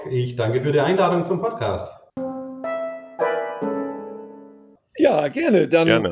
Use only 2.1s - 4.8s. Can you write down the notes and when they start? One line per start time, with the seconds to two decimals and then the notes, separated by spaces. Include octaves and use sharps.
2.17 C4
2.64 E5
3.19 A#4 B4 D5 E5 G5 G#5
3.62 G#3 C#4 A4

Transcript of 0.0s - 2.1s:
Ich danke für die Einladung zum Podcast.